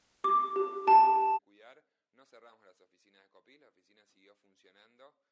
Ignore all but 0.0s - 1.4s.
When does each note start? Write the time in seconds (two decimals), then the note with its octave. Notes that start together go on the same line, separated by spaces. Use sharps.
0.24 G4 D6
0.56 G4
0.87 G4 A5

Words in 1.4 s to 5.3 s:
cuidar, no cerramos las oficinas de COPI, la oficina siguió funcionando,